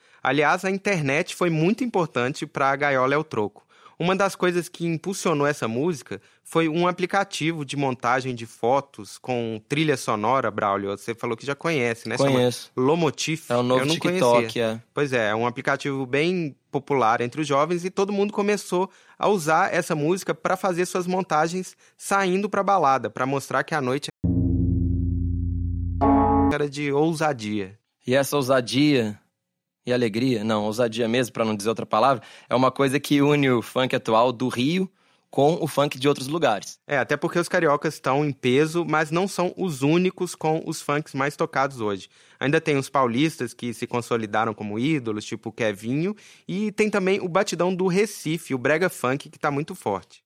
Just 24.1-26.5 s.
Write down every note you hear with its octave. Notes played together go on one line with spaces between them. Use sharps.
A1 F2
C#3 A3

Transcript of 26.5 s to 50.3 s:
era de ousadia. E essa ousadia e alegria, não, ousadia mesmo, para não dizer outra palavra, é uma coisa que une o funk atual do Rio com o funk de outros lugares. É, até porque os cariocas estão em peso, mas não são os únicos com os funks mais tocados hoje. Ainda tem os paulistas que se consolidaram como ídolos, tipo o Kevinho, e tem também o batidão do Recife, o brega funk, que tá muito forte.